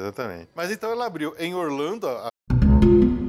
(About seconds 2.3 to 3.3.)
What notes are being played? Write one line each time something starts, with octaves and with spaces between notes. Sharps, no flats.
B1
C#2
F4
B3